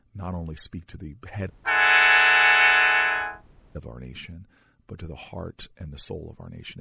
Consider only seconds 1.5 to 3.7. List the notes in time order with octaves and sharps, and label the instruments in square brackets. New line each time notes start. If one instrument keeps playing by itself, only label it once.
[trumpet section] G#3 C#4 E4 A4 F#5 G#5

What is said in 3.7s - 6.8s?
of our nation, but to the heart and the soul of our nation